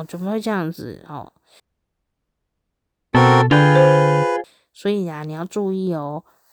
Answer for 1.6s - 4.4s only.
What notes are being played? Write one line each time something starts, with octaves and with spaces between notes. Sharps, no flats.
B2 C4 F#4 A4 A#4
D3 F4 G#4 B4 G5
C5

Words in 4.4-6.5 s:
所以呀、啊，你要注意哦，